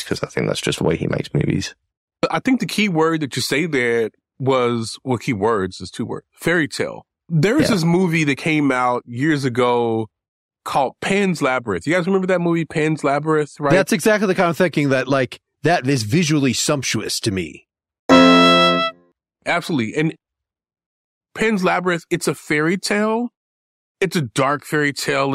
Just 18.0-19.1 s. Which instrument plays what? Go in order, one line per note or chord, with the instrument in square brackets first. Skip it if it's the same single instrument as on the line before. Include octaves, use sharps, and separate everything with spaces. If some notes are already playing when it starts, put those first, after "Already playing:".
[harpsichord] F2 [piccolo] E5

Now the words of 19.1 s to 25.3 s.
Absolutely. And Pan's Labyrinth, it's a fairy tale. It's a dark fairy tale.